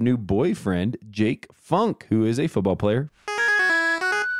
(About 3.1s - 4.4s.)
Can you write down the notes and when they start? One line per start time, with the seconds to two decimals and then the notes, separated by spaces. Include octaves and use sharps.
3.28 G#4
3.38 A#4 G#6
3.49 G#4
3.59 F#4
3.70 E4
4.01 F#4 F#6
4.12 G#4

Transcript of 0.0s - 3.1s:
new boyfriend Jake Funk, who is a football player